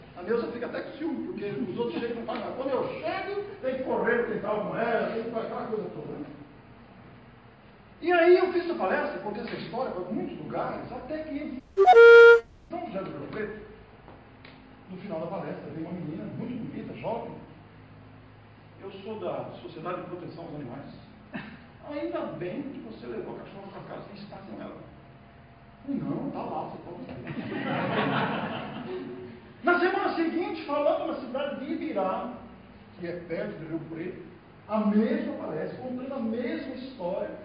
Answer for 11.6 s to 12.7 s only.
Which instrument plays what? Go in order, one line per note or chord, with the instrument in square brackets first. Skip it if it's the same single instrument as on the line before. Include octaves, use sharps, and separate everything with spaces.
[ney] G4
F#5
A#4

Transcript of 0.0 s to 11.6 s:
A Neuza fica até com ciúme, porque os outros chegam e não fazem nada. Quando eu chego, tem que correr tentar com ela, tem que fazer aquela coisa toda. E aí eu fiz essa palestra, contei essa história para muitos lugares, até que em